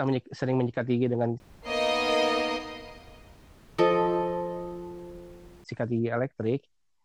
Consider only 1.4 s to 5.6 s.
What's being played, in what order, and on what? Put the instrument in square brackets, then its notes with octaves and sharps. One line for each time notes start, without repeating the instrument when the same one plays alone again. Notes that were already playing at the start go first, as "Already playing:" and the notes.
[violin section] A#3 B3 D#4 D#5 C7
[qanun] F3 A4 D#5